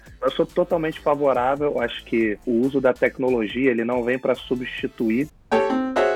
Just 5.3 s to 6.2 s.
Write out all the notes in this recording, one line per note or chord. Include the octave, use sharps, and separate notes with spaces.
G4 A4 C#5 G5
C4
F#4 G#4 C5 C#5 E5 F#5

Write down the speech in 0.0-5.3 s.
Eu sou totalmente favorável, acho que o uso da tecnologia ele não vem para substituir